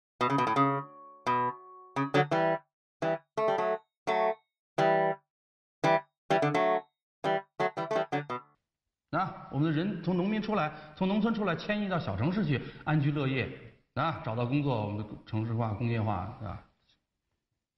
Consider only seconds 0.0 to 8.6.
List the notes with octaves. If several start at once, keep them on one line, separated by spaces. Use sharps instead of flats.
B2
C#3
B2
A2
C#3
B2
C#3
D3 F#3
E3 G3
E3 G3
A3
G3
F#3 A3
F#3 A3
E3 G3
E3 G3
E3 G3
D3
F#3 A3
E3 G3
F#3 A3
E3 G3
A3
E3 G3
D3 F#3
B2